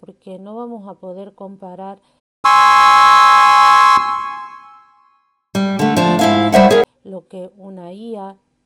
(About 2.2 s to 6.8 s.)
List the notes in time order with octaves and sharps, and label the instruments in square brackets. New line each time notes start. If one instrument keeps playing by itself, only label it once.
[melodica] G#5 C6 C#6 E6
[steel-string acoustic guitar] G3
D3 A3
F3 D4
G#2 E4 F5
G3 C5 E5 F#5
G#4 A#4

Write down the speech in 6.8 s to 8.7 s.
lo que una IA